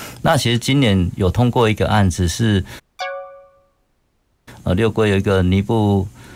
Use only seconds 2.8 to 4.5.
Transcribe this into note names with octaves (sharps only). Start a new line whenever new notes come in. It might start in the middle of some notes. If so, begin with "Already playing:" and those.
C#5 F#5 D6